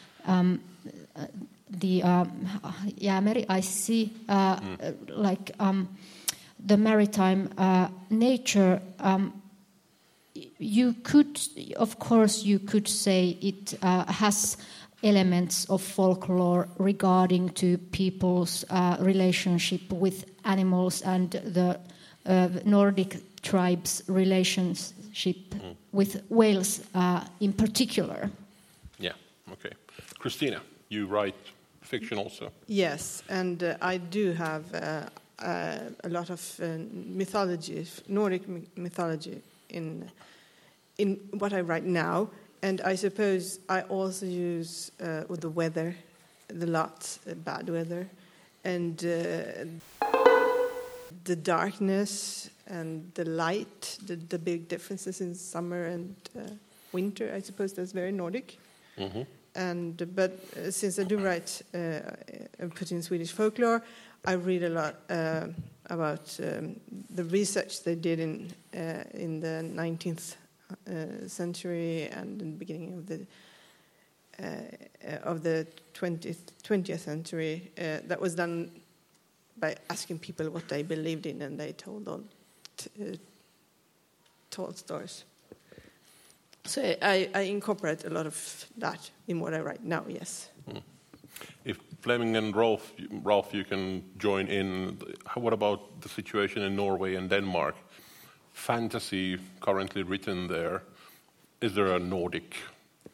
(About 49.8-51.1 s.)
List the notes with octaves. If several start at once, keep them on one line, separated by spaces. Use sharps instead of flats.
G#5
C5
B4